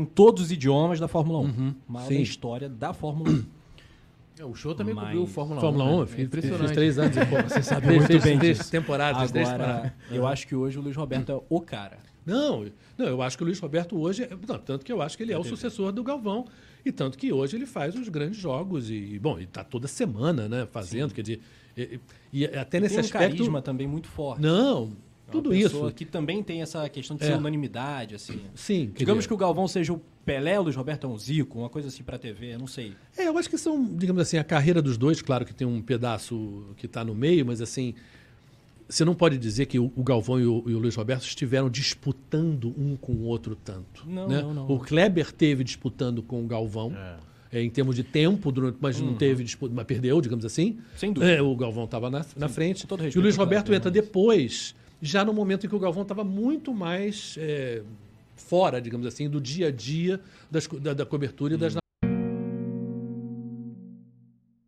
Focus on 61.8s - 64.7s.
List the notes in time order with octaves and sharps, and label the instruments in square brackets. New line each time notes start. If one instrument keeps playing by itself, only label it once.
[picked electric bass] B2 F#3 A#3